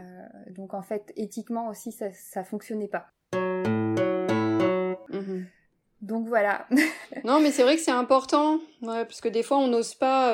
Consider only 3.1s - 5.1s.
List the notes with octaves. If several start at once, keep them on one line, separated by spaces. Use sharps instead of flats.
F#3
A2
F#3
A2 E4
F#3